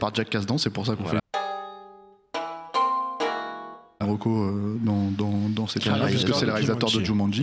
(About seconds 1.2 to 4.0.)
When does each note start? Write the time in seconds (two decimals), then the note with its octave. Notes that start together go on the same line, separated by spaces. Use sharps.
1.34 G3 G#4
2.34 E3 E4
2.74 A#3 C4 C6
3.20 E3 G#3 A#3 F#4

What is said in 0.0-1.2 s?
par Jack Kasdan. C'est pour ça qu'on Voilà.